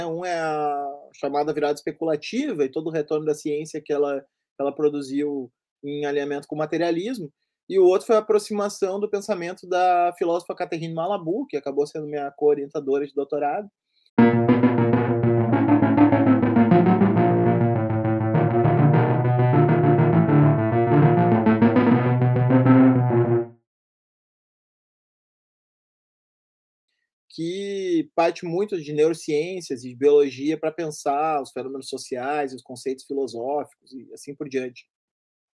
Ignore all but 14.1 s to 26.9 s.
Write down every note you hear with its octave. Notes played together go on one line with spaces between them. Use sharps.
A#2 A#3
A#2
A#2 B3
A#2 B3
A#2 A#3
A#2 B3
A#2
A#2
A2
A2 C#4
A2 D4
A2 C#4
A2 D4
A2 C#4
A2 C4
A2 B3
A2 A#3
A2 F3
A2 F#3
A2 G3
A#2 F3
A#2
A#2
A#2
A2
A2
A2
A2
A#2 D#3
A#2
A#2 D#3
A#2 D3
B2 D#3
B2
B2
B2
A#2 D3
A#2 D#3
A#2 D3
A#2 D#3
A2 E3
A2 D3
A2
A2
A#2
A#2 D3
A#2 D#3
A#2 F3
A2 A3
A2 A3
A2 A#3
A2 B3
A#3
B2 B3
B2
B2
B2
B2 C4
B2 C4
B2
B2
A#2
A#2